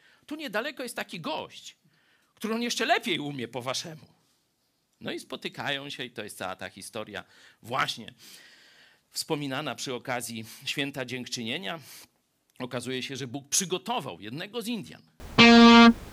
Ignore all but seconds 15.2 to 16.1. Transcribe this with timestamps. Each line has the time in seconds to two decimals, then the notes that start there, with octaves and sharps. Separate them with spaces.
15.39 A#3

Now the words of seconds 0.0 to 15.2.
Tu niedaleko jest taki gość, który on jeszcze lepiej umie po waszemu. No i spotykają się, i to jest cała ta historia właśnie wspominana przy okazji święta dziękczynienia. Okazuje się, że Bóg przygotował jednego z Indian,